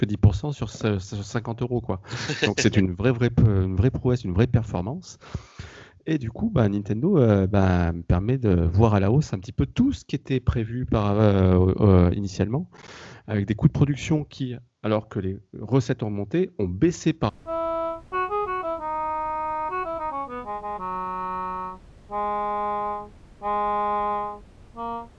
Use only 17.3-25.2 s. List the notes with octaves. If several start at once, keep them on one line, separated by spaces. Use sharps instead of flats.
E4
F#4
G#4
F#4
E4
D#4
F#4
E4
D#4
C#4
B3
G#3
G#3
F#3
G#3
G#3
A#3